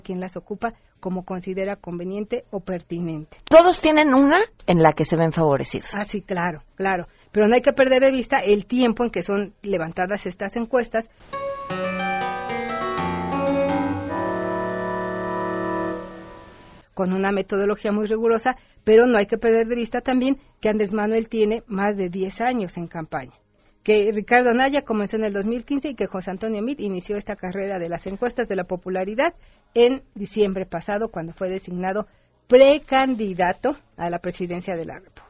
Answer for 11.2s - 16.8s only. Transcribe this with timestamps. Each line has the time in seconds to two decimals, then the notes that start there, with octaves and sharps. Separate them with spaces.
11.33 C#5
11.70 F#3
11.84 D5
11.99 G5
12.21 B3
12.49 A#3
12.69 E5
12.81 F#4
12.97 F2
13.32 C#4
13.47 C#4
13.69 G2
14.09 A2 F#3 E4 B4 D5 D#5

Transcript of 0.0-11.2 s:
quien las ocupa como considera conveniente o pertinente. Todos tienen una en la que se ven favorecidos. Ah, sí, claro, claro. Pero no hay que perder de vista el tiempo en que son levantadas estas encuestas